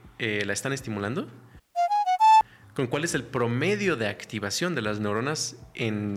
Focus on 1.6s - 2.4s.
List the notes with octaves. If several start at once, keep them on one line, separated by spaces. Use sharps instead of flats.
F5
G#5
F#5
A5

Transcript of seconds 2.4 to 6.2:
con cuál es el promedio de activación de las neuronas